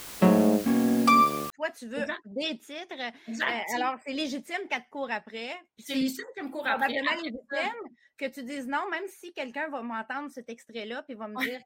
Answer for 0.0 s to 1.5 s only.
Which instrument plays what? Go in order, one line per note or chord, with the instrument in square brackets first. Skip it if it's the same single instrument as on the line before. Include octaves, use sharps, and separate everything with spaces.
[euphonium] G#2 [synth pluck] F#3 [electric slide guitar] A3 C#5 E5
[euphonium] B2 [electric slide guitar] A#3 C#4
[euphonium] D2 [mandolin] D6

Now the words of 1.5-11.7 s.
Toi, tu veux des titres. Euh, alors, c'est légitime qu'elle te court après. C'est légitime qu'elle me court après. Probablement légitime que tu dises non, même si quelqu'un va m'entendre cet extrait-là puis va me dire